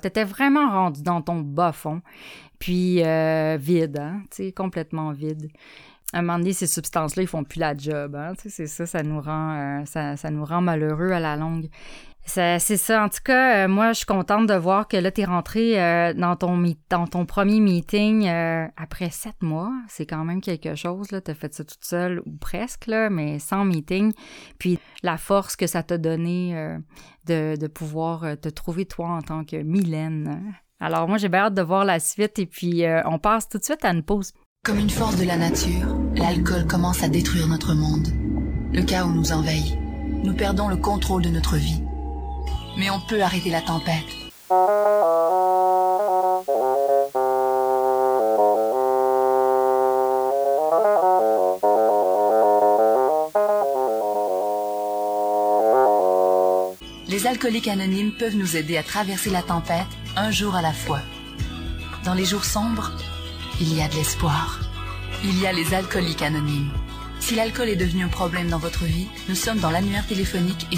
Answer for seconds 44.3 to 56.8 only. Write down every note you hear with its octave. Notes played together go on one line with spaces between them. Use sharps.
F#3
G#3
G#3
E3
F#3
G#3
F#3
F#3
C#3
A2
C3
C#3
C#3
C3
A2
G#2
A2
C3
C#3
C#3
D#3
E3
A3
G#3
E3
F#3
A2
F#2
G#2
A2
G#2
F#2
G#2
A2
G#2
G#2
A2
C3
D#3
G#3
G#3
C#3
C3
A2
G#2
G#2
F#2
G#2
A2
C3
G#2
F#2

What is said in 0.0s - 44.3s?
T'étais vraiment rendu dans ton bas fond, puis vide, hein, tu sais, complètement vide. à un moment donné, ces substances-là, ils font plus la job. Hein? Tu sais, c'est ça, ça nous rend, euh, ça, ça nous rend malheureux à la longue. C'est ça. En tout cas, euh, moi, je suis contente de voir que là, tu es rentré euh, dans, ton, dans ton premier meeting euh, après sept mois. C'est quand même quelque chose. Tu as fait ça toute seule ou presque, là, mais sans meeting. Puis la force que ça t'a donné de, de pouvoir te trouver toi en tant que Mylène. Alors moi, j'ai bien hâte de voir la suite et puis on passe tout de suite à une pause. Comme une force de la nature, l'alcool commence à détruire notre monde. Le chaos nous envahit. Nous perdons le contrôle de notre vie. Mais on peut arrêter la tempête.